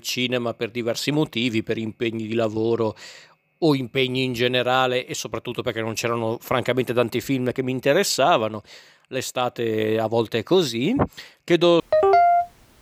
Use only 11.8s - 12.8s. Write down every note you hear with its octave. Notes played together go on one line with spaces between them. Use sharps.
D#5
G4
F5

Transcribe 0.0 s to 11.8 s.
cinema per diversi motivi, per impegni di lavoro o impegni in generale e soprattutto perché non c'erano francamente tanti film che mi interessavano. L'estate a volte è così. Chiedo